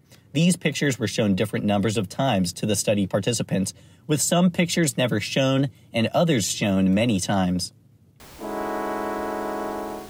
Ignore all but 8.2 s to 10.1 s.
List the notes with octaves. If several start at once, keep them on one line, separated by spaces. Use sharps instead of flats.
G#3 C#4 D#4 E4 F#4 A4